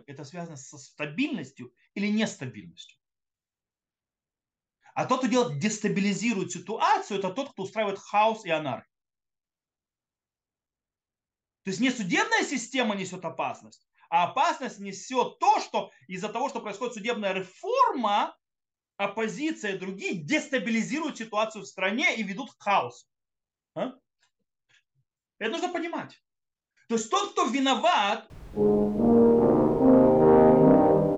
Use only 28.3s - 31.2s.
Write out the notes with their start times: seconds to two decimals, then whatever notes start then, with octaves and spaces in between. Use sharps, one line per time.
28.55 D2 G#2 D3 G#3
28.96 G2 A#2 D#3 A#3
29.37 D2 C3 D#3
29.78 D#2 C3 D#3 C4
30.19 D#2 D#3
30.59 G2 D#3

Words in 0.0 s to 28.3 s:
Это связано со стабильностью или нестабильностью. А тот, кто делает, дестабилизирует ситуацию, это тот, кто устраивает хаос и анархию. То есть не судебная система несет опасность, а опасность несет то, что из-за того, что происходит судебная реформа, оппозиция и другие дестабилизируют ситуацию в стране и ведут к хаосу. А? Это нужно понимать. То есть тот, кто виноват,